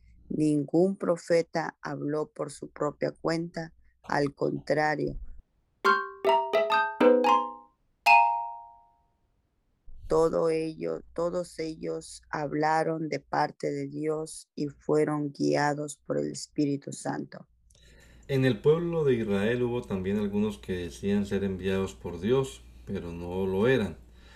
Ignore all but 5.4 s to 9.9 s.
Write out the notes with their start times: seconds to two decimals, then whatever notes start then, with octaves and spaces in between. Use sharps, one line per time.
5.85 G4 C6 C#6 F6 G6
6.25 G4 E5 A#5
6.53 G#4 E5
6.70 A5 D#6 G6
7.00 B3 D#4 G#4 B4 C5
7.24 G#5 A#5 C6
8.06 F5 G#5 A#5 D#7 E7